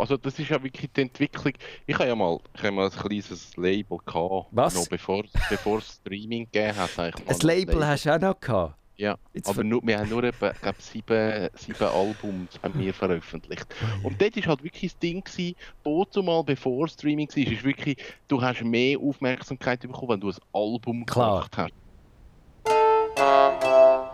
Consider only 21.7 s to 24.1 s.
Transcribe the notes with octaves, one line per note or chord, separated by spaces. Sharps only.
D#4 A4 F5
C#3 F#3 F4 E5
C3 E4 E5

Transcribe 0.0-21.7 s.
Also das ist ja wirklich die Entwicklung. Ich habe ja mal, ich habe mal ein kleines Label gehabt, Was? noch bevor, bevor es Streaming gegeben hat. Ein Label, Label hast du auch noch gehabt? Ja, Jetzt aber nur, wir haben nur etwa, glaub, sieben, sieben Albums haben wir veröffentlicht. Und dort war halt wirklich das Ding, gewesen, zumal bevor Streaming war, ist wirklich, du hast mehr Aufmerksamkeit bekommen, wenn du ein Album Klar, gemacht hast.